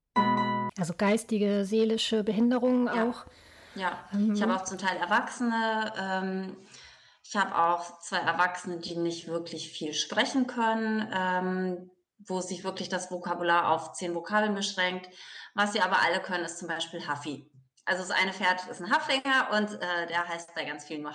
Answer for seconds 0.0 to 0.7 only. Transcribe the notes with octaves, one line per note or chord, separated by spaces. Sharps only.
B2 G#3 B3 B5
B5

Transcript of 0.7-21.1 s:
Also geistige, seelische Behinderungen ja. auch. Ja, ähm. ich habe auch zum Teil Erwachsene. Ähm, ich habe auch zwei Erwachsene, die nicht wirklich viel sprechen können. Ähm, wo sich wirklich das Vokabular auf zehn Vokabeln beschränkt. Was sie aber alle können, ist zum Beispiel Huffy. Also das eine Pferd ist ein Haflinger und äh, der heißt bei ganz vielen nur